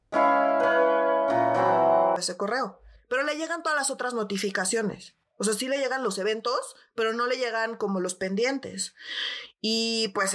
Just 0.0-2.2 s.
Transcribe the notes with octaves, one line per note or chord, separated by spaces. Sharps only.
G#3 C#4 E4 F5
C#4 B4
A#2 C#4
E3 F#3 C4 E4